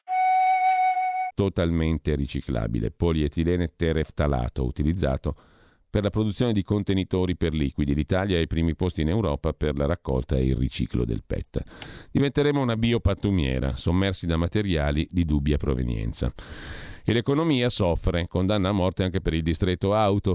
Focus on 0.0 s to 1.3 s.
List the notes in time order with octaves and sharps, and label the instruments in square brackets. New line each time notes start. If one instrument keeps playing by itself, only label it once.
[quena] F#5